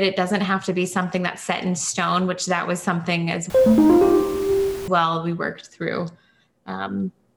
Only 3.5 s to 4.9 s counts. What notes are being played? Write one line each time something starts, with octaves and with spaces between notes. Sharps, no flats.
C5
A3
D#4
F4
G4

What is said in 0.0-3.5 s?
It doesn't have to be something that's set in stone, which that was something as